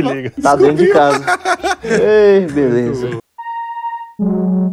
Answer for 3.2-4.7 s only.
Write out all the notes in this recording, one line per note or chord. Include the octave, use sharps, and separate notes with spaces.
A#5
F#3 G#3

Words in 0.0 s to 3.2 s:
que liga? Tá dentro de casa. Ei, beleza.